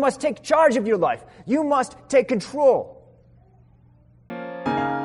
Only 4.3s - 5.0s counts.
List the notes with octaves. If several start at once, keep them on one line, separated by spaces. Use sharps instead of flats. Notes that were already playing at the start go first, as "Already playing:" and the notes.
Already playing: F3 A#3 C#4
C#3 A#3 D#4 G#5
F5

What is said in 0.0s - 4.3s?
must take charge of your life. You must take control.